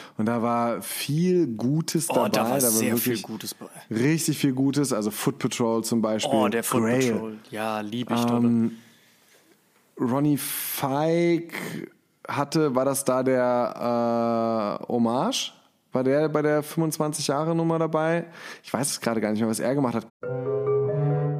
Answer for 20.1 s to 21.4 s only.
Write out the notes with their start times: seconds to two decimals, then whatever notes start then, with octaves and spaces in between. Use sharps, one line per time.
20.23 C3 B4
20.46 G#4
20.67 G#4
20.88 D3 D#5
21.10 B4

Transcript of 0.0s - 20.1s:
und da war viel Gutes dabei. Oh, da war da sehr viel Gutes bei. Richtig viel Gutes, also Foot Patrol zum Beispiel. Oh, der Foot Grail. Patrol, ja, lieb ich ähm, Ronnie Fike hatte, war das da der äh, Hommage? War der bei der 25 Jahre Nummer dabei? Ich weiß es gerade gar nicht mehr, was er gemacht hat.